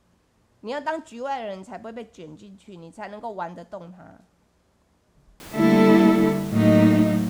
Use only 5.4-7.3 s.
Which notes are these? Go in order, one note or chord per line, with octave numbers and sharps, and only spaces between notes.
D3 G3 A3 A#3 E4 A4
A2 F#3 A3 A#3 D#4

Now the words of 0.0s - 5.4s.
你要当局外人，你才不会被卷进去，你才能够玩得动他。